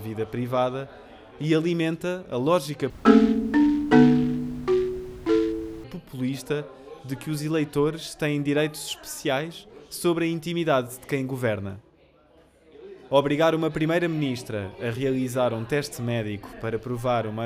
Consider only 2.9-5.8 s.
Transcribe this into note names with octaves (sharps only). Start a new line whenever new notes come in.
A3 A#3 C4 C#4 G#4 A4
D4
D3 B3 D#4 A4
F#4
E4 A4